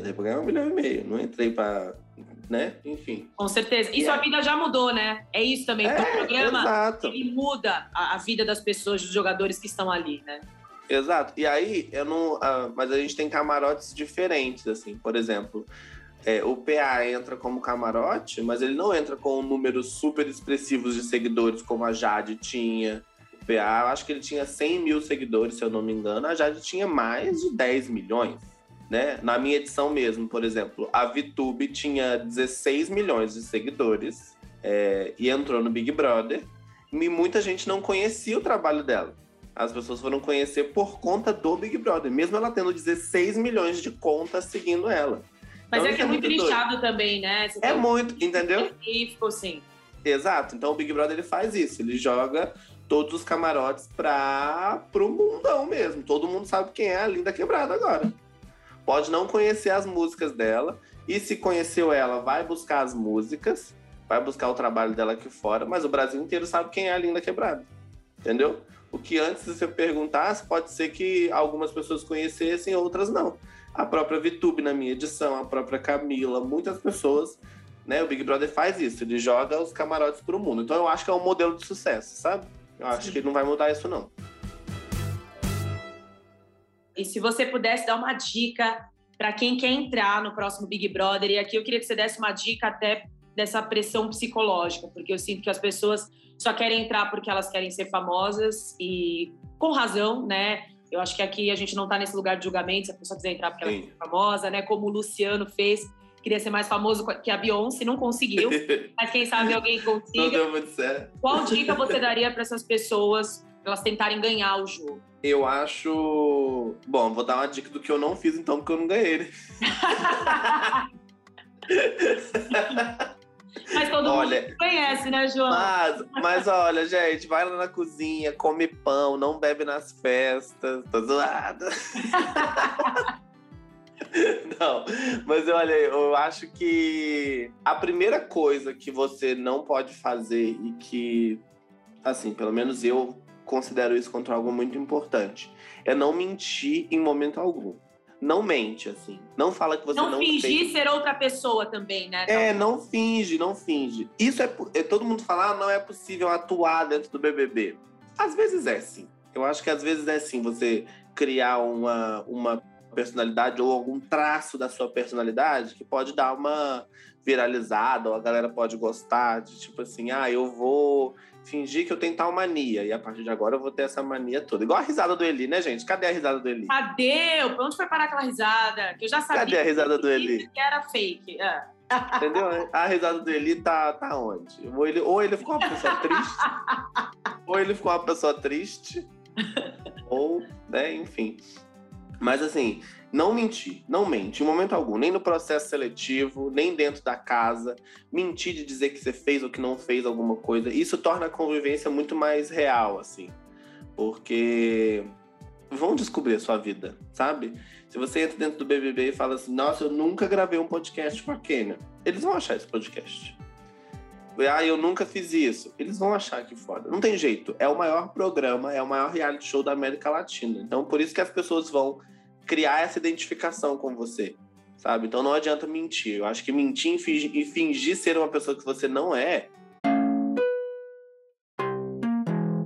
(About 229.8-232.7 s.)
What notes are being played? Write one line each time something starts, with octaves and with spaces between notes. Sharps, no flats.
A3 C#4 F5
B4
C2 G4 C6
A#3
E3 G#3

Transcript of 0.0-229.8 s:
entrei para ganhar um milhão e meio. Não entrei para. Né? Enfim. Com certeza. E sua vida já mudou, né? É isso também. É, o programa exato. ele muda a, a, vida das pessoas, dos jogadores que estão ali, né? Exato. E aí, eu não. Uh, mas a gente tem camarotes diferentes, assim. Por exemplo, é, o PA entra como camarote, mas ele não entra com números super expressivos de seguidores, como a Jade tinha. O PA, eu acho que ele tinha 100 mil seguidores, se eu não me engano. A Jade tinha mais de 10 milhões. Né? Na minha edição mesmo, por exemplo, a VTube tinha 16 milhões de seguidores é, e entrou no Big Brother. E muita gente não conhecia o trabalho dela. As pessoas foram conhecer por conta do Big Brother, mesmo ela tendo 16 milhões de contas seguindo ela. Mas então, é que é, é muito nichado também, né? Você é muito, entendeu? Específico, sim. Exato. Então o Big Brother ele faz isso, ele joga todos os camarotes para pro mundão mesmo. Todo mundo sabe quem é a Linda Quebrada agora. Pode não conhecer as músicas dela, e se conheceu ela, vai buscar as músicas, vai buscar o trabalho dela aqui fora, mas o Brasil inteiro sabe quem é a Linda Quebrada. Entendeu? O que antes você perguntasse, pode ser que algumas pessoas conhecessem, outras não a própria VTube na minha edição, a própria Camila, muitas pessoas, né? O Big Brother faz isso, ele joga os camarotes pro mundo. Então eu acho que é um modelo de sucesso, sabe? Eu acho Sim. que não vai mudar isso, não. E se você pudesse dar uma dica para quem quer entrar no próximo Big Brother, e aqui eu queria que você desse uma dica até dessa pressão psicológica, porque eu sinto que as pessoas só querem entrar porque elas querem ser famosas e com razão, né? Eu acho que aqui a gente não está nesse lugar de julgamento, se a pessoa quiser entrar porque ela é famosa, né? Como o Luciano fez, queria ser mais famoso que a Beyoncé, não conseguiu. mas quem sabe alguém consiga. Não deu muito certo. Qual dica você daria para essas pessoas, para elas tentarem ganhar o jogo? Eu acho. Bom, vou dar uma dica do que eu não fiz, então, porque eu não ganhei, né? Mas todo olha, mundo conhece, né, João? Mas, mas olha, gente, vai lá na cozinha, come pão, não bebe nas festas, tá zoada. não, mas olha, eu acho que a primeira coisa que você não pode fazer e que, assim, pelo menos eu considero isso contra algo muito importante, é não mentir em momento algum não mente, assim. Não fala que você não, não fingir fez. ser outra pessoa também, né? É, não finge, não finge. Isso é, é todo mundo fala, ah, não é possível atuar dentro do BBB. Às vezes é sim. Eu acho que às vezes é sim você criar uma, uma personalidade ou algum traço da sua personalidade que pode dar uma viralizada, ou a galera pode gostar de tipo assim, ah, eu vou fingir que eu tenho tal mania. E a partir de agora eu vou ter essa mania toda. Igual a risada do Eli, né, gente? Cadê a risada do Eli? Cadê? Onde foi parar aquela risada? Que eu já sabia. Cadê a risada do Eli? Que era fake. É. Entendeu? A risada do Eli tá, tá onde? Ou ele, ou ele ficou uma pessoa triste, ou ele ficou uma pessoa triste, ou, né, enfim. Mas assim, não mentir, não mente em momento algum, nem no processo seletivo, nem dentro da casa. Mentir de dizer que você fez ou que não fez alguma coisa, isso torna a convivência muito mais real, assim. Porque vão descobrir a sua vida, sabe? Se você entra dentro do BBB e fala assim, nossa, eu nunca gravei um podcast com a Kênia, eles vão achar esse podcast. Ah, eu nunca fiz isso. Eles vão achar que foda. Não tem jeito. É o maior programa, é o maior reality show da América Latina. Então, por isso que as pessoas vão criar essa identificação com você, sabe? Então não adianta mentir. Eu acho que mentir e fingir, ser uma pessoa que você não é,